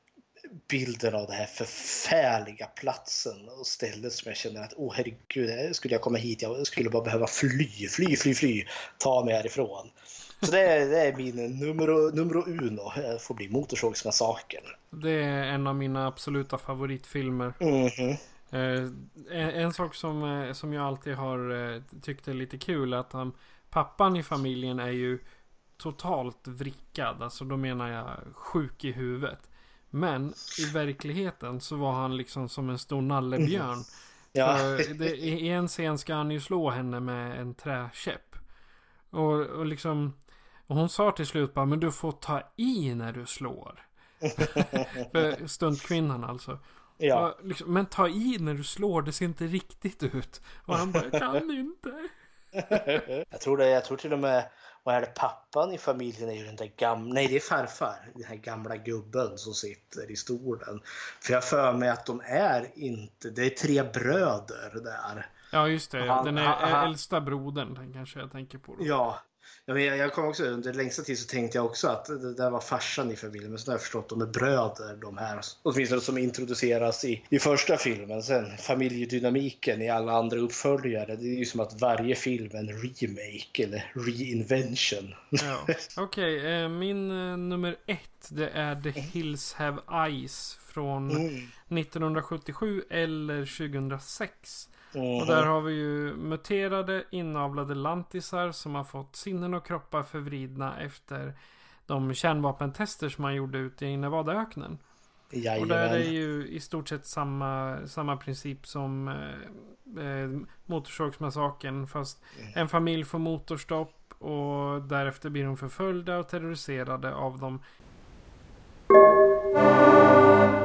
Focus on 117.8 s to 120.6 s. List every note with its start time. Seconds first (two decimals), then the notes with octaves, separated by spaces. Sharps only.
118.90 G4 D#5
119.54 G#2 C3 D4